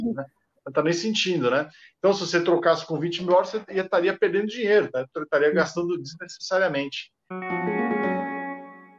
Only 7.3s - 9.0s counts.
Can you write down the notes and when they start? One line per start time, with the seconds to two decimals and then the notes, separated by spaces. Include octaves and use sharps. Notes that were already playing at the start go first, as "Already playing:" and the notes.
Already playing: F#3
7.42 F#4
7.50 F3
7.66 G#3 C#4
7.79 A#3
7.91 G#3 C#4
8.03 F#3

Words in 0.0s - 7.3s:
Né? Não está nem sentindo, né? Então, se você trocasse com 20 mil horas, você estaria perdendo dinheiro, né? estaria gastando desnecessariamente.